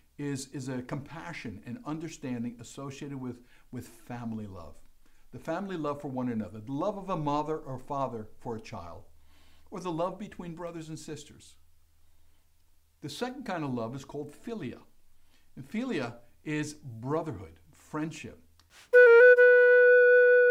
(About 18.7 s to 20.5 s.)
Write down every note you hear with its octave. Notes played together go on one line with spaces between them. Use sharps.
B4
A#4
B4
B4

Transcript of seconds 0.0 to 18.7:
is, is a compassion and understanding associated with, with family love. The family love for one another, the love of a mother or father for a child, or the love between brothers and sisters. The second kind of love is called philia. And philia is brotherhood, friendship.